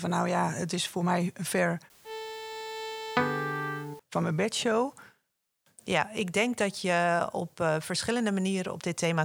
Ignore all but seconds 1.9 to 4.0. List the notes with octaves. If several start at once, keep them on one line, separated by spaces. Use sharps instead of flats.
A4
D3 B3 G4 G#4